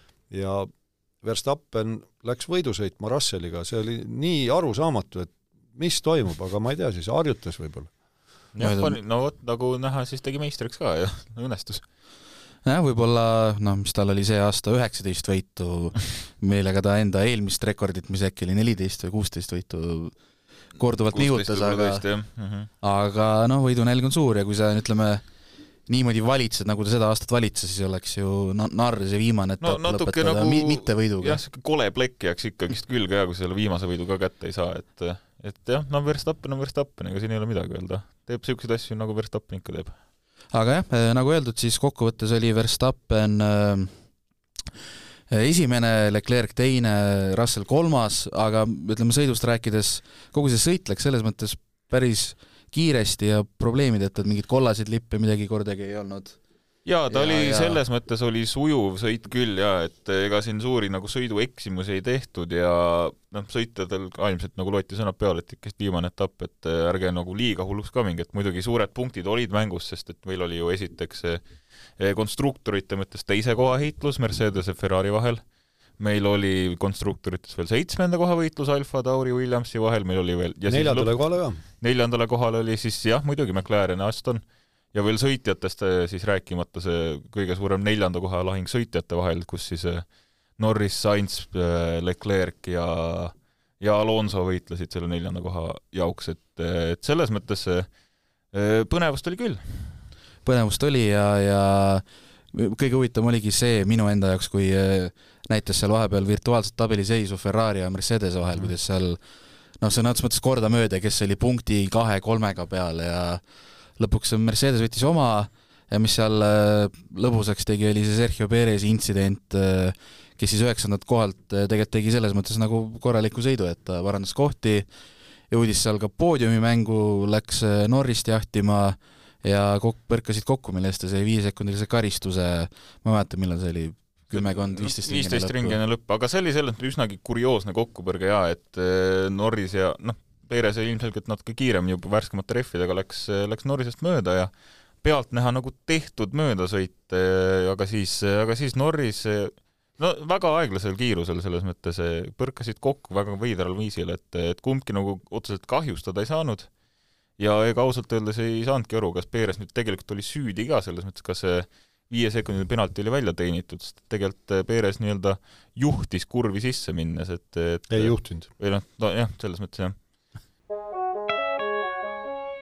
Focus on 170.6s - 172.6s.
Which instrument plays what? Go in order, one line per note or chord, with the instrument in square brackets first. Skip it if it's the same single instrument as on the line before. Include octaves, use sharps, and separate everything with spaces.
[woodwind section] G#3
F#4
G#3
[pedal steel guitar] E5
[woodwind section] C#4
[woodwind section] G#3 [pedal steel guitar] C#5
[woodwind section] F#4
G#3
C#4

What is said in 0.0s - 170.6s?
ja Verstappen läks võidu sõitma Russelliga, see oli nii arusaamatu, et mis toimub, aga ma ei tea, siis harjutas võib-olla. jah, no vot, nagu näha, siis tegi meistriks ka ja õnnestus jah, võib-olla noh, mis tal oli see aasta üheksateist võitu, millega ta enda eelmist rekordit, mis äkki oli neliteist või kuusteist võitu, korduvalt nihutas, aga mm -hmm. aga noh, võidunälg on suur ja kui sa ütleme, niimoodi valitsed, nagu ta seda aastat valitses, siis oleks ju na-, narr see viimane etapp no, lõpetada nagu, mi-, mitte võiduga. jah, niisugune kole plekk jääks ikkagist külge ja kui selle viimase võidu ka kätte ei saa, et et jah, no Verstappen on Verstappen, ega siin ei ole midagi öelda. teeb niisuguseid asju, nagu Verstappen ikka teeb aga jah, äh, nagu öeldud, siis kokkuvõttes oli Verstappen äh, esimene, Leclerc teine, Russell kolmas, aga ütleme, sõidust rääkides, kogu see sõit läks selles mõttes päris kiiresti ja probleemideta, et mingeid kollaseid lippe midagi kordagi ei olnud jaa, ta ja, oli selles mõttes oli sujuv sõit küll jaa, et ega siin suuri nagu sõidueksimusi ei tehtud ja noh, sõitjadel ka ilmselt nagu loeti sõnad peale, et ikkagist viimane etapp, et ärge nagu liiga hulluks ka minge, et muidugi suured punktid olid mängus, sest et meil oli ju esiteks konstruktorite mõttes teise koha heitlus Mercedes ja Ferrari vahel, meil oli konstruktorites veel seitsmenda koha võitlus Alfa Tauri Williamsi vahel, meil oli veel neljandale kohale ka? neljandale kohale oli siis jah, muidugi McLaren ja Aston, ja veel sõitjatest äh, siis rääkimata see kõige suurem neljanda koha lahing sõitjate vahel, kus siis äh, Norris, Sainz, äh, Leclerc ja ja Alonso võitlesid selle neljanda koha jaoks, et, et selles mõttes põnevust oli küll. põnevust oli ja, ja kõige huvitavam oligi see minu enda jaoks, kui näitas seal vahepeal virtuaalset tabeliseisu Ferrari ja Mercedese vahel mm., kuidas seal noh, sõna otseses mõttes kordamööda, kes oli punkti kahe-kolmega peal ja lõpuks Mercedes võttis oma ja mis seal äh, lõbusaks tegi, oli see Sergio Perezi intsident, äh, kes siis üheksandalt kohalt äh, tegelikult tegi selles mõttes nagu korraliku sõidu, et ta parandas kohti, jõudis seal ka poodiumimängu, läks Norrist jahtima ja kok-, põrkasid kokku, mille eest ta sai viiesekundilise karistuse, ma ei mäleta, millal see oli, kümmekond, viisteist viisteist ringi enne lõppu, aga see oli selles mõttes üsnagi kurioosne kokkupõrge jaa, et Norris ja noh, Perez ilmselgelt natuke kiiremini juba värskemate rehvidega läks, läks Norrisest mööda ja pealtnäha nagu tehtud möödasõit, aga siis, aga siis Norris no väga aeglasel kiirusel selles mõttes, põrkasid kokku väga veidral viisil, et, et kumbki nagu otseselt kahjustada ei saanud ja ega ausalt öeldes ei saanudki aru, kas Perez nüüd tegelikult oli süüdi ka, selles mõttes, kas see viiesekundiline penalti oli välja teenitud, sest tegelikult Perez nii-öelda juhtis kurvi sisse minnes, et, et ei juhtinud. või noh, nojah, selles mõttes jah